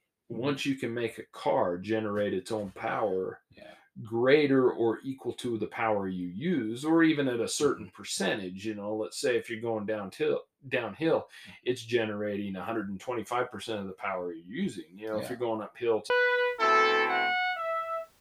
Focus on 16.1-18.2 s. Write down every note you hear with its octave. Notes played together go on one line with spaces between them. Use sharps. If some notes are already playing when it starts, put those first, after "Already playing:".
Already playing: B4
B2 A3 C4 E4 A4
F#5
E5